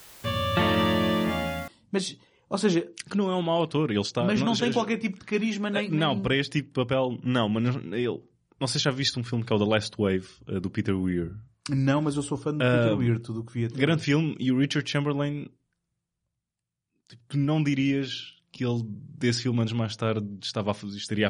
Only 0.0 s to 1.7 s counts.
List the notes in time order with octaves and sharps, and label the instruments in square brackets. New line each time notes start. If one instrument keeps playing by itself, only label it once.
[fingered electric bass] G#1 F2 A#2 [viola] C#5 D5
[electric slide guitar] F3 A3 D#4
[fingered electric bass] E2 [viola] C#4 F5